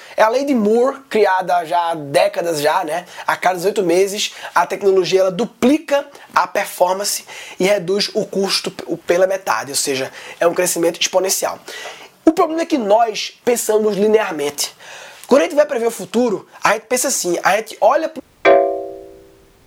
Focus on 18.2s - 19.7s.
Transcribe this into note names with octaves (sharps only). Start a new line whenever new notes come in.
E4 G4 B4 C#5 E5 F5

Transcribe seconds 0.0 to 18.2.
É a lei de Moore, criada já há décadas já, né? A cada 18 meses, a tecnologia ela duplica a performance e reduz o custo pela metade, ou seja, é um crescimento exponencial. O problema é que nós pensamos linearmente. Quando a gente vai prever o futuro, a gente pensa assim, a gente olha para